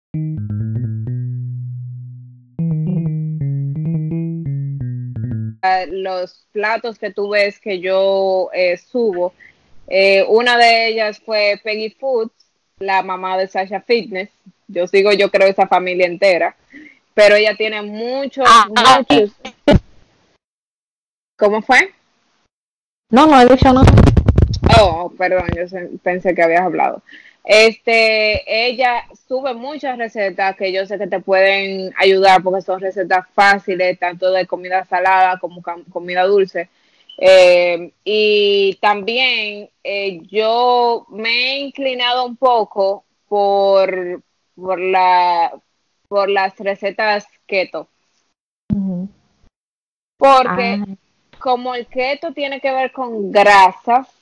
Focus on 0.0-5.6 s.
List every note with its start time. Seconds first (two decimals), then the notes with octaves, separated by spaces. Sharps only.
0.14 D#3
0.37 G#2
0.50 G#2
0.60 A2
0.76 B2
0.84 A2
1.07 B2
2.59 E3
2.71 D#3
2.87 F#3
2.97 E3
3.06 D#3
3.41 C#3
3.76 D#3
3.85 E3
3.94 D#3
4.11 E3
4.46 C#3
4.81 B2
5.16 A2
5.24 B2
5.31 A2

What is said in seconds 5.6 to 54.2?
los platos que tú ves que yo eh, subo. Eh, una de ellas fue Peggy Foods, la mamá de Sasha Fitness. Yo sigo, yo creo, esa familia entera. pero ella tiene muchos, Ah, ah, muchos. ¿Cómo fue? No, no he dicho nada. Oh, perdón, yo sé- pensé que habías hablado. Este, ella sube muchas recetas que yo sé que te pueden ayudar porque son recetas fáciles, tanto de comida salada como comida dulce. Eh, y también eh, yo me he inclinado un poco por, por, la, por las recetas keto, porque Ah, como el keto tiene que ver con grasas